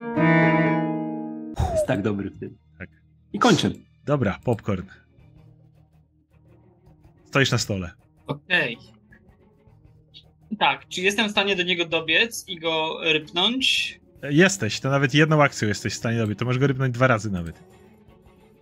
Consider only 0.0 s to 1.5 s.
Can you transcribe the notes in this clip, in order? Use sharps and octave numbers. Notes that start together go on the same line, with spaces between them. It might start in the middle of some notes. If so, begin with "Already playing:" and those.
Already playing: A#3
E3 D#4
G#4
G#4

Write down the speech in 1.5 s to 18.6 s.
Jest tak dobry w tym. Tak. I kończę. Dobra, popcorn. Stoisz na stole. Okej. Tak, czy jestem w stanie do niego dobiec i go rypnąć? E, Jesteś, to nawet jedną akcją jesteś w stanie robić. To możesz go rybnąć dwa razy nawet.